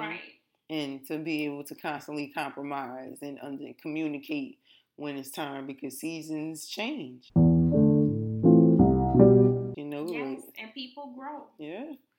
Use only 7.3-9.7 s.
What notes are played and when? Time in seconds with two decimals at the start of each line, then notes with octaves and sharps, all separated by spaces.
7.36 E2
7.72 D3 A3 D4
8.08 A2
8.43 E3 A3 C4 F4
8.79 C2
9.14 B2
9.19 G3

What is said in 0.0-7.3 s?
Right. And to be able to constantly compromise and under communicate when it's time because seasons change.